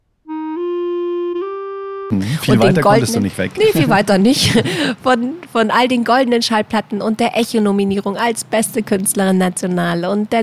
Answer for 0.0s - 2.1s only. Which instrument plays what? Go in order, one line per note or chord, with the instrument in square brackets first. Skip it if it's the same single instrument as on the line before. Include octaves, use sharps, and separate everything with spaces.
[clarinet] D#4
F4
F4
G4